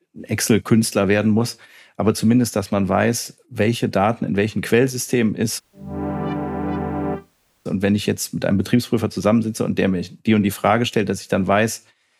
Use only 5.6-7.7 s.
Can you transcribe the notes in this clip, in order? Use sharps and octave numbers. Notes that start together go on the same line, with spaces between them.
E2 D3 G3
D5
B4
G4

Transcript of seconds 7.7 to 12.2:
Und wenn ich jetzt mit einem Betriebsprüfer zusammensitze und der mir die und die Frage stellt, dass ich dann weiß,